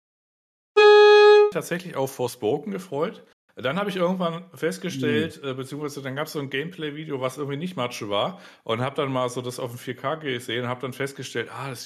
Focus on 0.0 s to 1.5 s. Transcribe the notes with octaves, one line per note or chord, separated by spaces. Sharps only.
G#4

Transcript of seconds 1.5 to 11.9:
tatsächlich auf Forspoken gefreut. Dann habe ich irgendwann festgestellt, Hm. äh, beziehungsweise dann gab es so ein Gameplay-Video, was irgendwie nicht Matsche war und habe dann mal so das auf dem 4K gesehen und habe dann festgestellt, ah, das ist